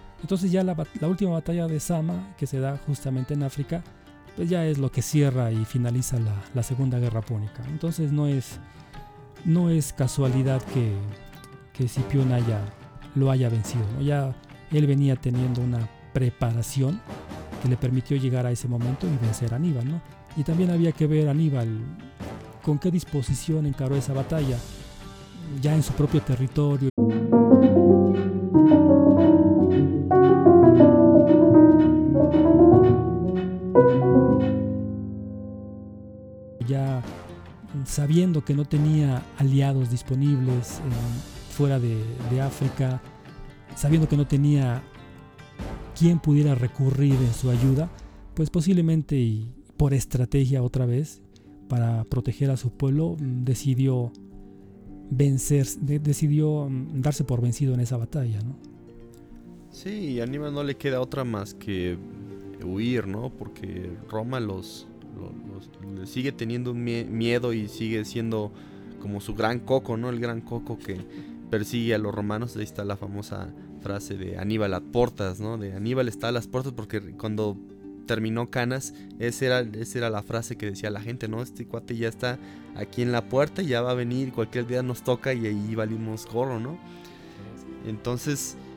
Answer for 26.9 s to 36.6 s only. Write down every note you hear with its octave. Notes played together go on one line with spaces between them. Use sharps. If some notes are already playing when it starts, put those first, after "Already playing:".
A2 A#3
E3
A2 A#3
G2 C4
G2 C4
F4
G2
G4
F#3
F#3
F#3
D#3 D#4
F#2 D4
G3 C#4
G2 D4
E4
E3 D#4
G2
F#2 F#4
D3
D3
C#3 F#4
F3 G4
F#2 F4
B2 E4
B2 D4
F#3 E4
F3 D4
F3 D#4
E4
A#2 D#4
E2
E2
C#3
C#4
E2 D4
E2 D#4
E4
E2
F4
A#2 F#4
A#2
F3
F#3
F#3
F#3
C3 B4
C3
F#4
E2 C4
G#2